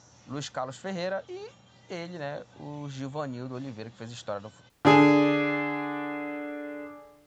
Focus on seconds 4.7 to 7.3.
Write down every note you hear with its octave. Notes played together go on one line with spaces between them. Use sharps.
D3 D4 G#4 G#5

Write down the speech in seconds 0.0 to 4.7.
Luiz Carlos Ferreira e ele, né, o Givanildo Oliveira, que fez história do,